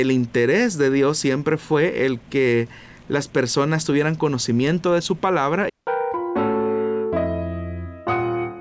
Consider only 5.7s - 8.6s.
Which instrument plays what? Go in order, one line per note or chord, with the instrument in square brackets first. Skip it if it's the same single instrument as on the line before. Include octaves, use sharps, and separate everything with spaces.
[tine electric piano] A#4 B4 G5
[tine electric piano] F4 [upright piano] B5
[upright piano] A2 C#4 [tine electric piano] F#4 A4
[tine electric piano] F2 [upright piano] E4 D#5
[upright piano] D#1 F#5 D#6 [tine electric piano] F4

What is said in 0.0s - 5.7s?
el interés de Dios siempre fue el que las personas tuvieran conocimiento de su palabra